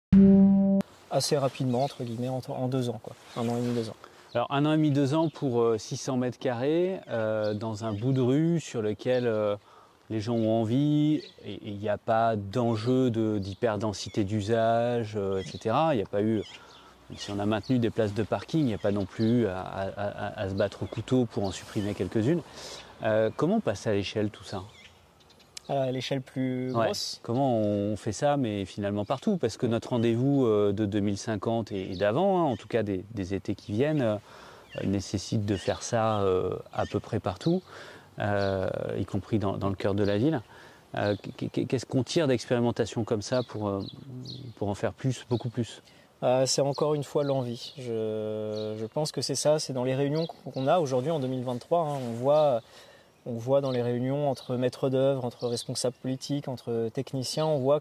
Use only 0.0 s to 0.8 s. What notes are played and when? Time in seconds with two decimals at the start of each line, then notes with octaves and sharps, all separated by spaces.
0.13 G3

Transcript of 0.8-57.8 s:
assez rapidement, entre guillemets, en, deux ans, quoi, un an et demi, deux ans. Alors un an et demi, deux ans pour euh, 600 mètres carrés euh, dans un bout de rue sur lequel euh, les gens ont envie et il n'y a pas d'enjeu de- d'hyperdensité d'usage, etc. Il n'y a pas eu, si on a maintenu des places de parking, il n'y a pas non plus à, à- à- à se battre au couteau pour en supprimer quelques-unes. Euh, comment on passe à l'échelle tout ça? À l'échelle plus Ouais. grosse. Comment on fait ça, mais finalement partout? Parce que notre rendez-vous euh, de 2050 et d'avant, hein, en tout cas des, des étés qui viennent, euh, nécessite de faire ça euh, à peu près partout, y compris dans, dans le cœur de la ville. Qu- qu- Qu'est-ce qu'on tire d'expérimentation comme ça pour, pour en faire plus, beaucoup plus? Euh, c'est encore une fois l'envie. Je, pense que c'est ça, c'est dans les réunions qu'on a aujourd'hui en 2023. hein, on, voit, on voit dans les réunions entre maîtres d'œuvre, entre responsables politiques, entre techniciens, on voit